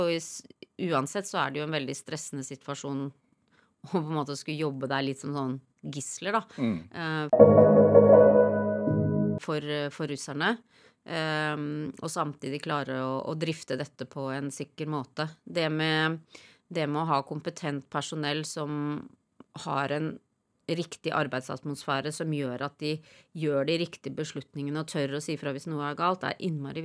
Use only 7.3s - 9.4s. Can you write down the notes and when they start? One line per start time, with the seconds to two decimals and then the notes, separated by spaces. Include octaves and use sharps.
7.33 D#5
7.39 G#2 D#3 A#4 C#5
7.57 B4 D#5
7.76 A#4 C#5
7.94 A#4 C#5
8.09 C#5
8.13 B4 D#5
8.87 G#2 D#3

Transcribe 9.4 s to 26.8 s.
for, for, russerne. Um, og samtidig klare å, å, drifte dette på en sikker måte. Det med, det med å ha kompetent personell som har en riktig arbeidsatmosfære som gjør at de gjør de riktige beslutningene og tør å si fra hvis noe er galt, er innmari